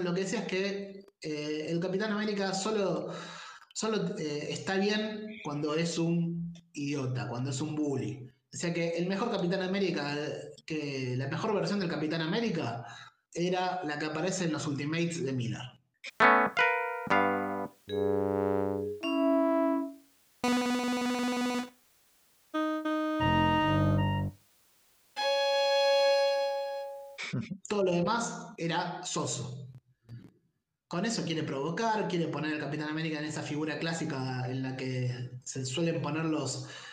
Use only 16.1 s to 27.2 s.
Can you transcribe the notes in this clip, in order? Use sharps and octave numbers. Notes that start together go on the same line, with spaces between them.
A3 B3 C#4
A#4 B4 F5
G2 B3 F5
G2 G#4
C#4 E4 E5
B3
D#4
D#4
F1 A#5
G1
A#5
C#5 G#5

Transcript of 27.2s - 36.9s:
Todo lo demás era soso. Con eso quiere provocar, quiere poner al Capitán América en esa figura clásica en la que se suelen poner los,